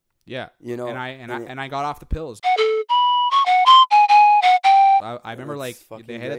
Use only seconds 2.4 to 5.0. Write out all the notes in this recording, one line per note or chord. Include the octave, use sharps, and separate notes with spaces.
F#5
A4
B5
C#6
F#5
C6
G#5
G#5
F#5
G5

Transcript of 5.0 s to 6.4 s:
I, I remember like dejé de great.